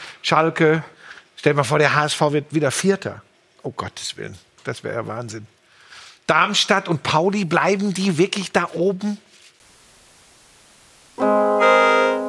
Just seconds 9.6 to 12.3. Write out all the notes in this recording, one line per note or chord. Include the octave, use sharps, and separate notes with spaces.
G#3 C4 B4
G#4 A#4 C5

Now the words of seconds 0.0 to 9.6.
Schalke, stell dir mal vor, der HSV wird wieder Vierter. Oh Gottes Willen, das wäre ja Wahnsinn. Darmstadt und Pauli, bleiben die wirklich da oben?